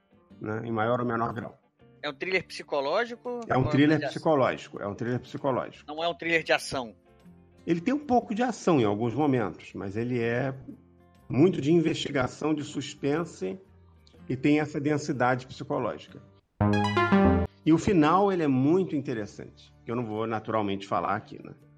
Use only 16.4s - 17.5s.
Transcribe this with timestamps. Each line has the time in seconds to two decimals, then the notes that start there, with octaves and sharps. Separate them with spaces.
16.60 G#2
16.73 G#5
16.84 B5
16.97 F4
17.12 G3
17.25 F2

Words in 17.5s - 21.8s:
E o final ele é muito interessante, que eu não vou naturalmente falar aqui, né?